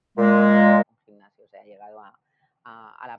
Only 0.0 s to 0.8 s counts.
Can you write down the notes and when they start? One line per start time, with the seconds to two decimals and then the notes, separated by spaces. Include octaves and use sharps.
0.17 A#2 G#3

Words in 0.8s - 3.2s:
un gimnasio, o sea, he llegado a, la